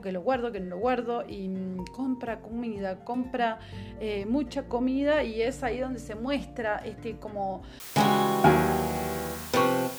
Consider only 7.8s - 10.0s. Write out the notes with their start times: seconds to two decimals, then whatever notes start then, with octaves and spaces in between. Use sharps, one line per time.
7.96 C#3 E3 G3 G#3 F#4
8.44 D#2 F#3 G#5
9.53 C3 F3 B4 C#6